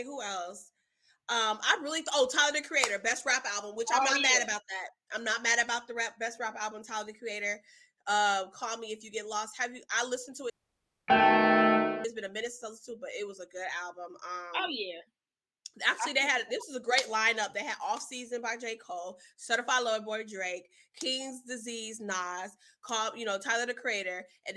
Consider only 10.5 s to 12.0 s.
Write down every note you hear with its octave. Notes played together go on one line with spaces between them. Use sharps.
D#3 A3 B3 F#4 G5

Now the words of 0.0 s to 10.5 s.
Who else? Um, I really oh Tyler the Creator, best rap album, which I'm oh, not yeah. mad about that. I'm not mad about the rap best rap album, Tyler the Creator. Uh, call me if you get lost. Have you? I listened to it.